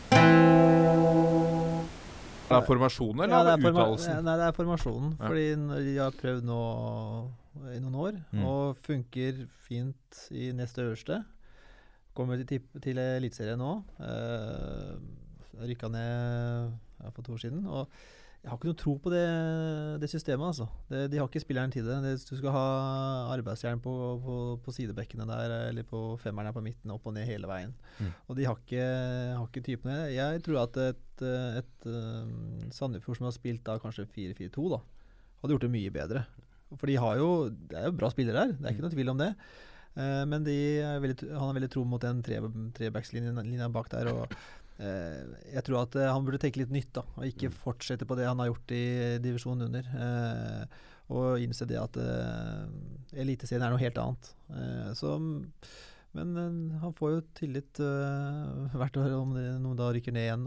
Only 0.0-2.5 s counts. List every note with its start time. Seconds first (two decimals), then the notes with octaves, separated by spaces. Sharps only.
0.12 E3 C4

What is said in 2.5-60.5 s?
Er det formasjonen, eller Ja, det er forma- uttalelsen? Nei, det er formasjonen. Ja. Fordi de har prøvd nå i noen år, Mm. og funker fint i nest øverste. Kommer til, til Eliteserien nå. Uh, Rykka ned for to år siden. Og jeg har ikke noe tro på det, det systemet, altså. Det, de har ikke spilleren til det. det. Du skal ha arbeidsjern på, på, på sidebekkene der, eller på femmeren her på midten, opp og ned hele veien. Mm. Og de har ikke, har ikke typene. Jeg tror at et, et, um, Sandefjord som har spilt da kanskje 4-4-2, da, hadde gjort det mye bedre. For de har jo Det er jo bra spillere her, det er ikke noe tvil om det. Eh, men de er veldig, han er veldig tro mot den tre, trebackslinja bak der. Og eh, jeg tror at eh, han burde tenke litt nytt, da. Og ikke fortsette på det han har gjort i divisjonen under. Og innse det at Eliteserien er noe helt annet. Så men han får jo tillit hvert år om det, noen da rykker ned igjen.